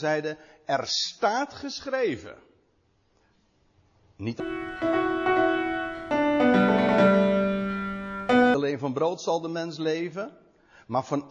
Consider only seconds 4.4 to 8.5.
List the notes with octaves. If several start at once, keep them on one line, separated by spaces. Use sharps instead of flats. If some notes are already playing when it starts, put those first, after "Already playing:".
Already playing: E4 F#4
E4
F#4
F#4
E4
D4
B3
G3
A3
A3
A3
G3
B3